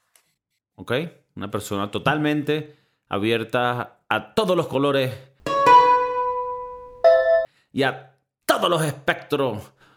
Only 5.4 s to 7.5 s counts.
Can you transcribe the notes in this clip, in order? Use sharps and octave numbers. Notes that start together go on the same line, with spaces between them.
C#5
B4
C5 E5 A6